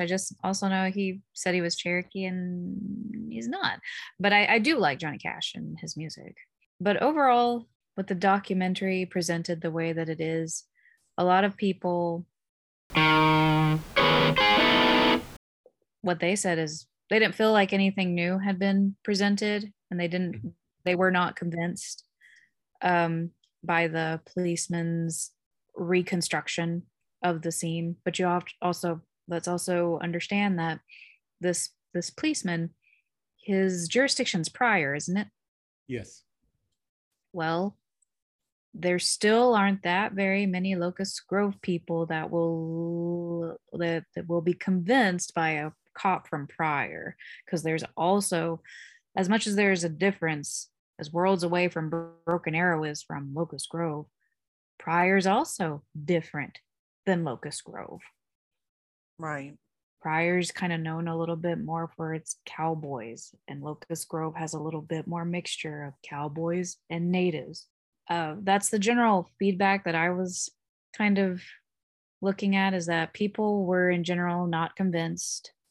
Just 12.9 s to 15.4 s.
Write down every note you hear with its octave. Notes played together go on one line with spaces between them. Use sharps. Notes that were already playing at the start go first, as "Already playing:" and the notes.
D#3
D#3 B3 D#4 G#4 B4 C#5
G#4 C5
B3 D#4 E4 A4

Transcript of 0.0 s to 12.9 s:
I just also know he said he was Cherokee and he's not. But I, I do like Johnny Cash and his music. But overall, with the documentary presented the way that it is, a lot of people,